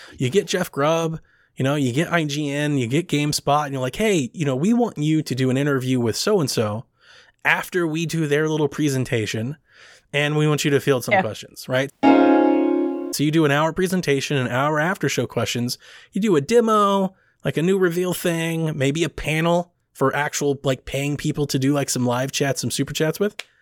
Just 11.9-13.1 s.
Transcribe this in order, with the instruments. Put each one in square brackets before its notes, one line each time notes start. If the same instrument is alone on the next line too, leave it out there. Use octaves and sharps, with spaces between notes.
[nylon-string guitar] C#4 D#4 F4 G#4 C5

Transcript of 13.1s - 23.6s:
So you do an hour presentation, an hour after show questions. You do a demo, like a new reveal thing, maybe a panel for actual like paying people to do like some live chats, some super chats with,